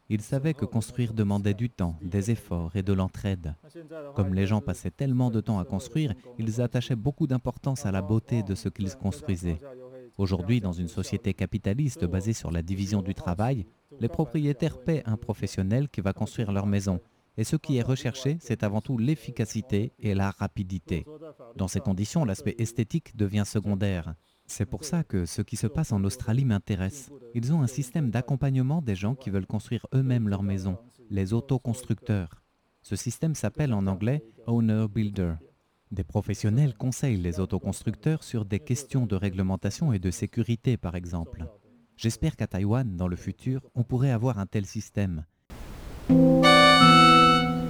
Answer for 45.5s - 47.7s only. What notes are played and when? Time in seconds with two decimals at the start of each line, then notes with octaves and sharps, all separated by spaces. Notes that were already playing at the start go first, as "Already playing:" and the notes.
46.10 E3 C4
46.44 D5 F#5
46.81 E3 B3 E6